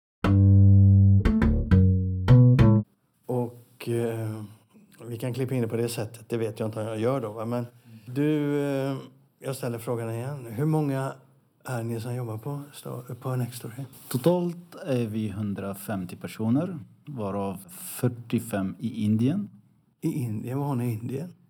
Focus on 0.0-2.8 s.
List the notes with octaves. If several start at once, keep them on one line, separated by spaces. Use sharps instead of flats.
G2
A3
D1
F#2
B2
A2 G#3